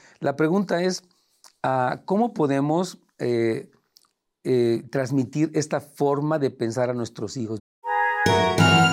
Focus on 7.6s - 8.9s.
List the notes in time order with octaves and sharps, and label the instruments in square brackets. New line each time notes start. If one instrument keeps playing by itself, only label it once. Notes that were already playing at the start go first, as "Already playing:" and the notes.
[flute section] G#4 B4 A#5
[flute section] F#4 E5 A#5 [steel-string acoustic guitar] A#4
[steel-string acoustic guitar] E3 C4 [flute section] F#5 [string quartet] F6